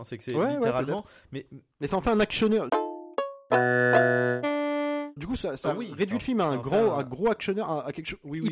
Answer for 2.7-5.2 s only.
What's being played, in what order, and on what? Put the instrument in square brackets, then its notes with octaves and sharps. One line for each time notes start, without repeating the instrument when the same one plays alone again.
[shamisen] D#4 F4 A4
C#5
[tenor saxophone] B2 [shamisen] F#4 B4 E5
[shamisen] F4 E5 F5
[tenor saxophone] D4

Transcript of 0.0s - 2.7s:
c'est que c'est Ouais, ouais, littéralement. mais Mais ça en fait un actionneur.